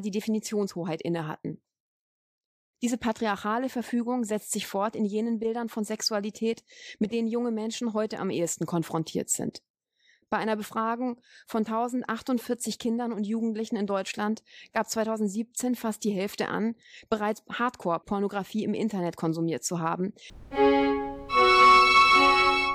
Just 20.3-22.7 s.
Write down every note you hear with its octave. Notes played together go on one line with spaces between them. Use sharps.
C#4 G#4
B3 F#4 C#6 E6
C#4 F#4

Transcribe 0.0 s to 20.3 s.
die Definitionshoheit innehatten. Diese patriarchale Verfügung setzt sich fort in jenen Bildern von Sexualität, mit denen junge Menschen heute am ehesten konfrontiert sind. Bei einer Befragung von 1048 Kindern und Jugendlichen in Deutschland gab 2017 fast die Hälfte an, bereits Hardcore-Pornografie im Internet konsumiert zu haben,